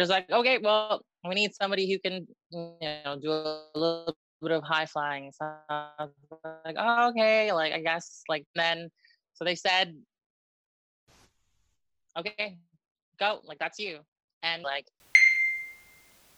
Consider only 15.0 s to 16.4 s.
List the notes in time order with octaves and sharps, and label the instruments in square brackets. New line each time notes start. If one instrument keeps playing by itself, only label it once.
[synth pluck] C7